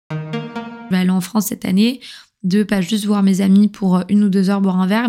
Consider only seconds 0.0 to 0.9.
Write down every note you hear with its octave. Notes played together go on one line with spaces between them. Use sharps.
D#3
A#3
A#3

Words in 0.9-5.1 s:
vais aller en France cette année, de pas juste voir mes amis pour euh, une ou deux heures boire un verre,